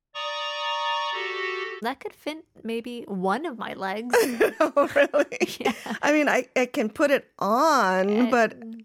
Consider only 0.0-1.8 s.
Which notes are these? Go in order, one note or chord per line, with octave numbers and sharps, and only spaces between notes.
D5 A#5 C#6 D#6
F#4 G4 A4